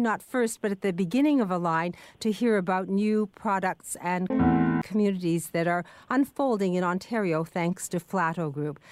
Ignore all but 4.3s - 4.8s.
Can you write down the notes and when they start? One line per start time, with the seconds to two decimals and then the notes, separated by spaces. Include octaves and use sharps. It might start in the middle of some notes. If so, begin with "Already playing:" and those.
Already playing: A3 C4
4.39 E2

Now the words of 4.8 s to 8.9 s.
communities that are unfolding in Ontario thanks to Flato Group.